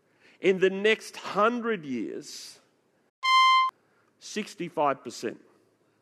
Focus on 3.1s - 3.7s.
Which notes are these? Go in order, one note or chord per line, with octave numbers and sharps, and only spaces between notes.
C6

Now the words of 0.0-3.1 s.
In the next 100 years,